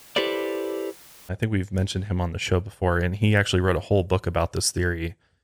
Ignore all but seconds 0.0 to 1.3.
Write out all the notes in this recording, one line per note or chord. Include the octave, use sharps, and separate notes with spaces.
E4 G4 A4 B4 C5 D5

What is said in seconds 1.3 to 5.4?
I think we've mentioned him on the show before, and he actually wrote a whole book about this theory.